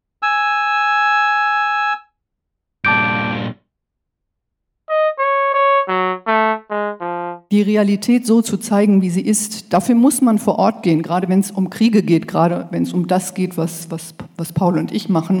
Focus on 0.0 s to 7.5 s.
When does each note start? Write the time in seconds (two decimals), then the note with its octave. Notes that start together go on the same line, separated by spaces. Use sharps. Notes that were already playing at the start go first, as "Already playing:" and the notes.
0.23 G#5 E6
2.85 G2 A#2 A5 D6 G6 D7
4.89 D#5
5.18 C#5
5.54 C#5
5.88 F#3
6.27 A3
6.70 G#3
7.01 F3